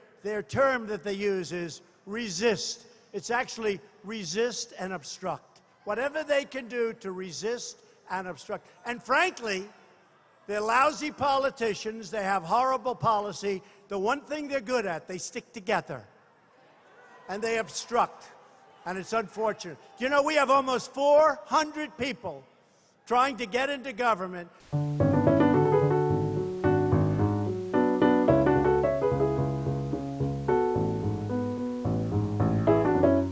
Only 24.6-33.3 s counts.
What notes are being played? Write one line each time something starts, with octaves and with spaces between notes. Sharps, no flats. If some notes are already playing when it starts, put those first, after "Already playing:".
D3
G#1 C#4
B3 D4
G#1 C#4 E4
B3 D4
D3 F#4 A4
A4
G#4 B4
D3
F#4 A4
G#1
F#3
G#1 D4 F#4
G#1
G#2
F#3
F#3 B3 D4
F#3 B3 D4
C#2 C#4 E4
D4 F#4
C#2
F#4 A4
C#3 C#5 E5
G#4 B4
C#2
E4 G#4
C#2
C#2
C#3
C#2
B3 F#4 A4
A1
G#2
B3
B3
A1
G#2
A1
E3 E4 G#4
D4 F#4
F#2
C#4 E4